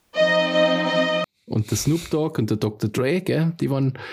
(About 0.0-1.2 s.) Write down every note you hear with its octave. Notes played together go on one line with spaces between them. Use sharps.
F3 C4 D#4 D#5
D#5
D#5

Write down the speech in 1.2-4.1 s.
und der Snoop Dogg und der Dr. Dre, gell, die waren